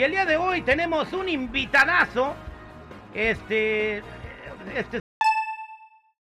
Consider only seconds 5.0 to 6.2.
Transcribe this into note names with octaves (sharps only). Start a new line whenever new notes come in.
A5 E7